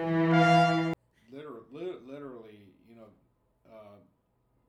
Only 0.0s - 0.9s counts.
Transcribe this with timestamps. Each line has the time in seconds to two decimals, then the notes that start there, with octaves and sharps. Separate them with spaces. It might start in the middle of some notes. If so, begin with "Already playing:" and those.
Already playing: E3
0.33 F5